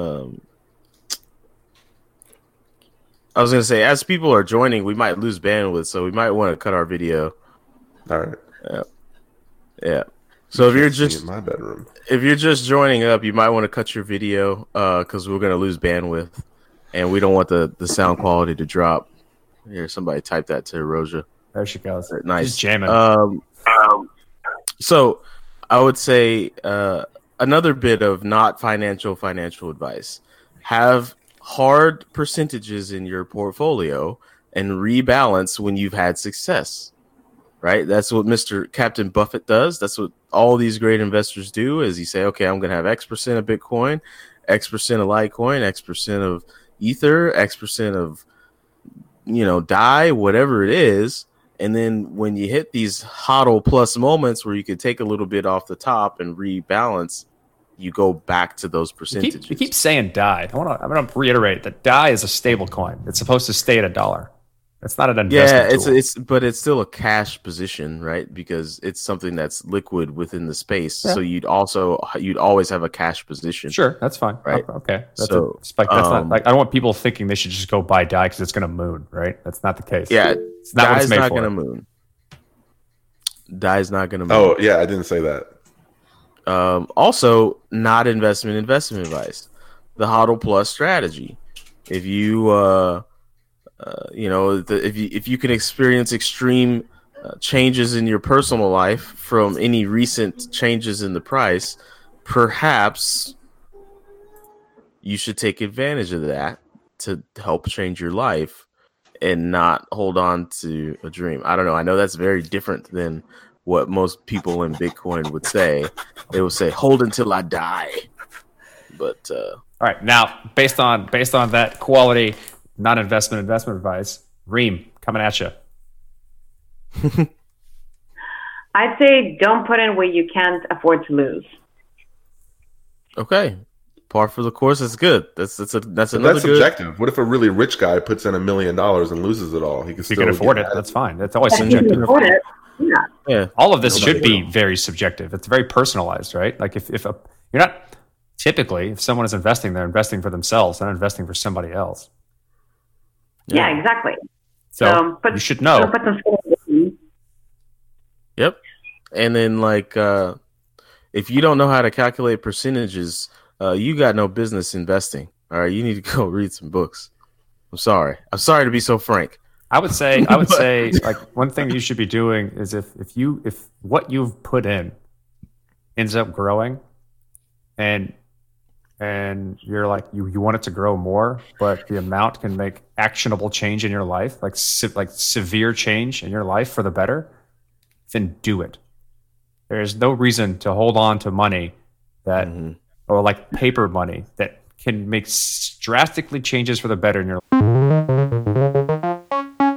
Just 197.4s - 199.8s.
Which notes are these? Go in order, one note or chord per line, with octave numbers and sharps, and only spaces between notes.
C4
G#2
A#2
C3
C#3
D#3
C3
C#3
A#2
G#2
C3
C#3
C#3
D#3
F3
C#4
C#4